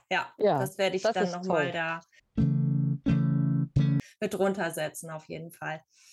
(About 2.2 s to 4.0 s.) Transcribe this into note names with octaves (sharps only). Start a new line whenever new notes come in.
C#3 E3 A3 C#4
C#3 E3 A3 C#4
C#3 E3 A3 C#4